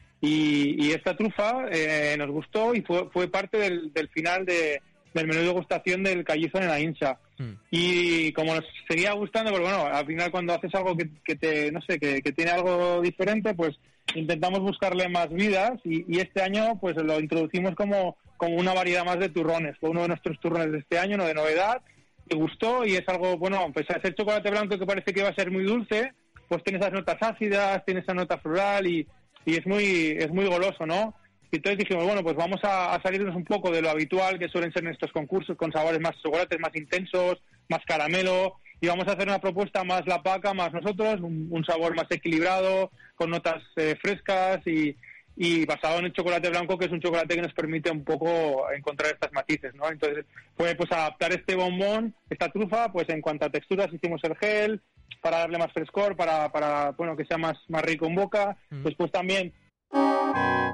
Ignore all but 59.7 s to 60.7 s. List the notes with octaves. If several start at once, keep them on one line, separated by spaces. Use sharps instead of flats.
C#4 D#4 G4
F#2 B2 G5 G#5 B5 C6